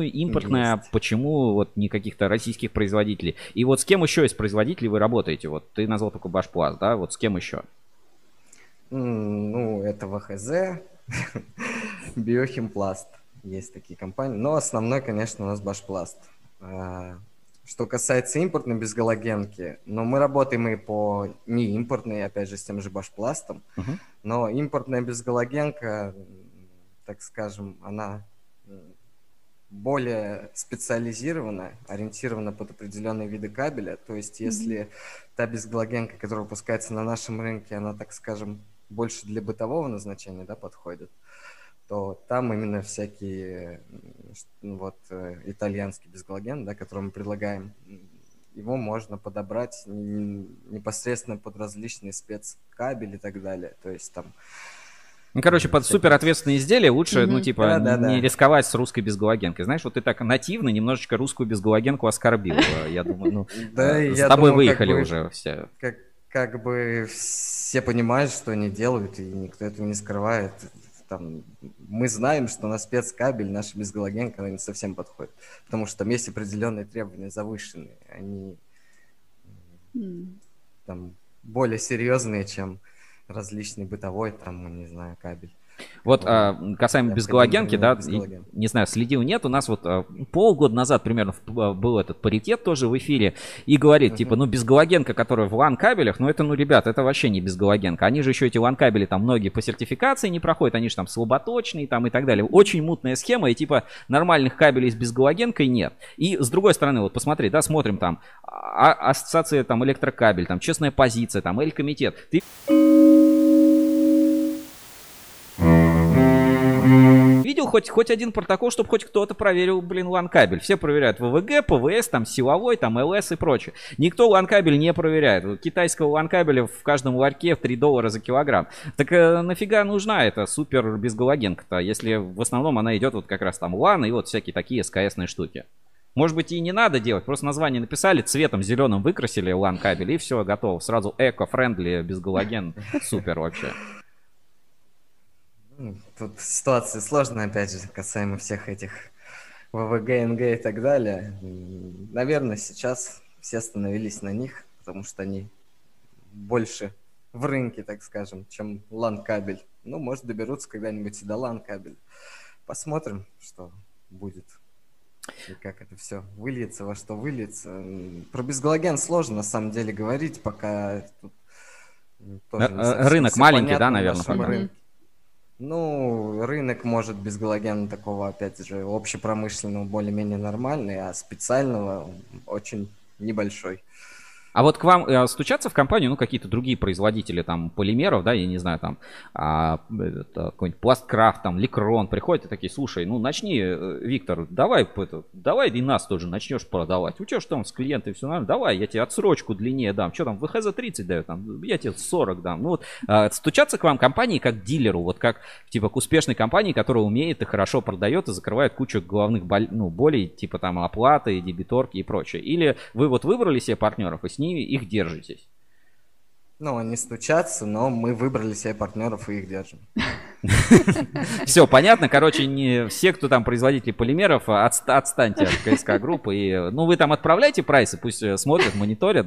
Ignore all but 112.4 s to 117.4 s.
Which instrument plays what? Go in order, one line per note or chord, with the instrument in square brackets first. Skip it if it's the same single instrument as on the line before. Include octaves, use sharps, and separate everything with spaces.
[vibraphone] C4 D#4 C#5
[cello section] E2
C3
C3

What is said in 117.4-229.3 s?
видел хоть, хоть один протокол, чтобы хоть кто-то проверил, блин, LAN кабель? Все проверяют ВВГ, ПВС, там силовой, там ЛС и прочее. Никто LAN кабель не проверяет. Китайского LAN кабеля в каждом ларьке в 3 доллара за килограмм. Так э, нафига нужна эта супер безгалогенка-то, если в основном она идет вот как раз там LAN и вот всякие такие СКСные штуки. Может быть и не надо делать, просто название написали, цветом зеленым выкрасили LAN кабель и все, готово. Сразу eco-friendly, безгалоген, супер вообще. Тут ситуация сложная, опять же, касаемо всех этих ВВГ, НГ и так далее. Наверное, сейчас все остановились на них, потому что они больше в рынке, так скажем, чем LAN-кабель. Ну, может, доберутся когда-нибудь и до LAN-кабель. Посмотрим, что будет. И как это все выльется, во что выльется. Про безгалоген сложно, на самом деле, говорить, пока тут Э, рынок маленький, да, наверное, пока? рынке. Ну, рынок может без галогена такого, опять же, общепромышленного более-менее нормальный, а специального очень небольшой. А вот к вам э, стучатся в компанию, ну, какие-то другие производители там полимеров, да, я не знаю, там, а, это, какой-нибудь пласткрафт, там, ликрон, приходят и такие, слушай, ну, начни, э, Виктор, давай, это, давай и нас тоже начнешь продавать. У тебя что там с клиентами все нормально? Давай, я тебе отсрочку длиннее дам. Что там, ВХЗ 30 дают, там, я тебе 40 дам. Ну, вот, а, стучатся к вам компании как дилеру, вот как, типа, к успешной компании, которая умеет и хорошо продает и закрывает кучу головных боль, ну, болей, типа, там, оплаты, дебиторки и прочее. Или вы вот выбрали себе партнеров и с ними их держитесь. Ну, они стучатся, но мы выбрали себе партнеров и их держим. Все, понятно. Короче, не все, кто там производители полимеров, отст- отстаньте от КСК группы. И, ну, вы там отправляйте прайсы, пусть э, смотрят, мониторят,